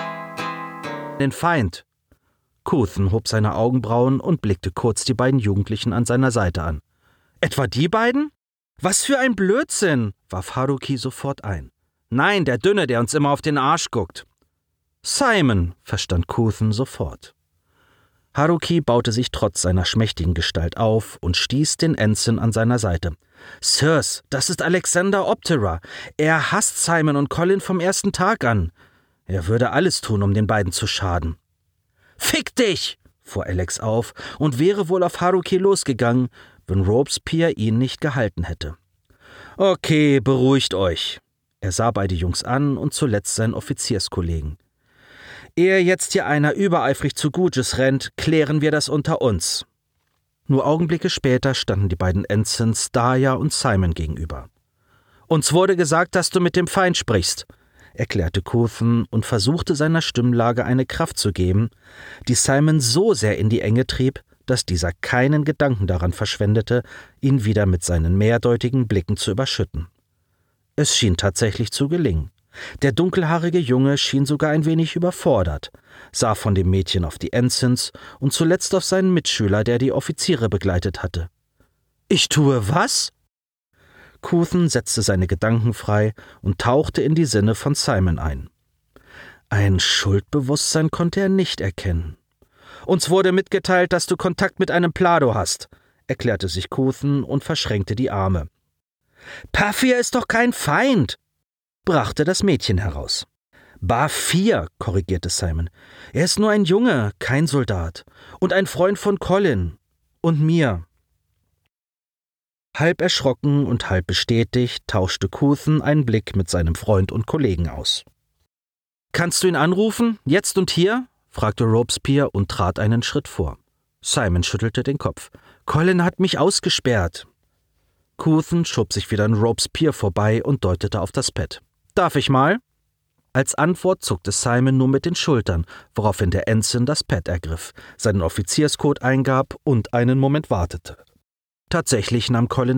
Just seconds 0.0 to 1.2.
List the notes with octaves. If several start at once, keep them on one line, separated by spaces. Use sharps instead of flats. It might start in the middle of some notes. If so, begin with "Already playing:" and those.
Already playing: E3 G#3 C4 E4 G#4
E3 G#3 C4 E4 G#4
D3 F#3 A#3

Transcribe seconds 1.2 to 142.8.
den Feind. Couthen hob seine Augenbrauen und blickte kurz die beiden Jugendlichen an seiner Seite an. Etwa die beiden? Was für ein Blödsinn, warf Haruki sofort ein. Nein, der Dünne, der uns immer auf den Arsch guckt. Simon, verstand Couthen sofort. Haruki baute sich trotz seiner schmächtigen Gestalt auf und stieß den Ensign an seiner Seite. Sirs, das ist Alexander Optera. Er hasst Simon und Colin vom ersten Tag an. Er würde alles tun, um den beiden zu schaden. Fick dich! fuhr Alex auf und wäre wohl auf Haruki losgegangen, wenn Robespierre ihn nicht gehalten hätte. Okay, beruhigt euch. Er sah beide Jungs an und zuletzt seinen Offizierskollegen. Ehe jetzt hier einer übereifrig zu Gutes rennt, klären wir das unter uns. Nur Augenblicke später standen die beiden Ensigns Daya und Simon gegenüber. Uns wurde gesagt, dass du mit dem Feind sprichst, erklärte Couthen und versuchte seiner Stimmlage eine Kraft zu geben, die Simon so sehr in die Enge trieb, dass dieser keinen Gedanken daran verschwendete, ihn wieder mit seinen mehrdeutigen Blicken zu überschütten. Es schien tatsächlich zu gelingen. Der dunkelhaarige Junge schien sogar ein wenig überfordert, sah von dem Mädchen auf die Ensigns und zuletzt auf seinen Mitschüler, der die Offiziere begleitet hatte. Ich tue was? Couthen setzte seine Gedanken frei und tauchte in die Sinne von Simon ein. Ein Schuldbewusstsein konnte er nicht erkennen. Uns wurde mitgeteilt, dass du Kontakt mit einem Plado hast, erklärte sich Couthen und verschränkte die Arme. Paffir ist doch kein Feind, brachte das Mädchen heraus. Bar 4, korrigierte Simon. Er ist nur ein Junge, kein Soldat. Und ein Freund von Colin. Und mir. Halb erschrocken und halb bestätigt tauschte Couthen einen Blick mit seinem Freund und Kollegen aus. Kannst du ihn anrufen, jetzt und hier? fragte Robespierre und trat einen Schritt vor. Simon schüttelte den Kopf. Colin hat mich ausgesperrt. Couthen schob sich wieder an Robespierre vorbei und deutete auf das Bett. Darf ich mal? Als Antwort zuckte Simon nur mit den Schultern, woraufhin der Ensign das Pad ergriff, seinen Offizierscode eingab und einen Moment wartete. Tatsächlich nahm Colin